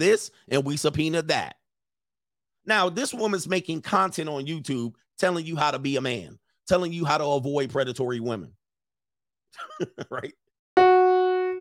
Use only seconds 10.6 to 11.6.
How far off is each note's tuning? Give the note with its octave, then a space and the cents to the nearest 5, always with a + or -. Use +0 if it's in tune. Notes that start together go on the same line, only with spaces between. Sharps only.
F#4 -10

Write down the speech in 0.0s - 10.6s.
this and we subpoenaed that. Now, this woman's making content on YouTube telling you how to be a man, telling you how to avoid predatory women. right?